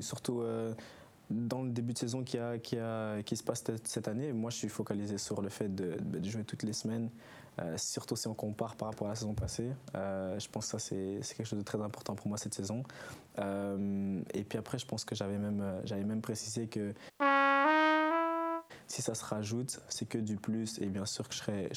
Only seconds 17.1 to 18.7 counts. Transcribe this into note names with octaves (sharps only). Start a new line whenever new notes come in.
C#4
D#4
E4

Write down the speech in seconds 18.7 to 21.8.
si ça se rajoute, c'est que du plus, et bien sûr que je serais, je